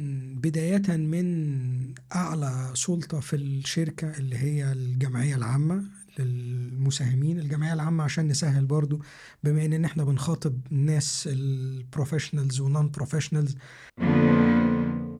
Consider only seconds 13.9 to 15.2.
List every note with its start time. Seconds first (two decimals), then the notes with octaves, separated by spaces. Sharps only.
14.01 F2 D3 F3 A#3 B3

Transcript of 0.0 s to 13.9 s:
بداية من أعلى سلطة في الشركة اللي هي الجمعية العامة للمساهمين الجمعية العامة عشان نسهل برضو بما إن إحنا بنخاطب الناس ال professionals و non professionals